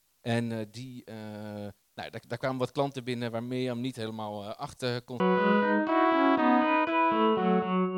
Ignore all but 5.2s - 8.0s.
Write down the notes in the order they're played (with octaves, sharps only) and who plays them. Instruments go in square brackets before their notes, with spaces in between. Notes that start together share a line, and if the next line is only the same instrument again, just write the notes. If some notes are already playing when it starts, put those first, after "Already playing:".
Already playing: [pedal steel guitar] F#3 [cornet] B4
[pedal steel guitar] G#3
D#4
[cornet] E4 [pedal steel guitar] F#4
[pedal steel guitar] C#4
[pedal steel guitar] B3 [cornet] D#4
[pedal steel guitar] B4
[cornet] E4 [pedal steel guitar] B4
[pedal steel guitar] A3
[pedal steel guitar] F#3 [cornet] F#4
[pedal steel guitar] F#3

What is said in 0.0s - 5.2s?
En die, nou, daar, daar, kwamen wat klanten binnen waar Mirjam niet helemaal achter kon